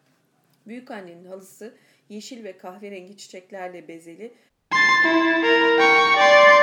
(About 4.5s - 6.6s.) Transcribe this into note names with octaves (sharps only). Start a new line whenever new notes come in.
C6 A6
E4
A#4
G5 C#6
D5 C6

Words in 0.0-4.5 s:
Büyük annenin halısı yeşil ve kahverengi çiçeklerle bezeli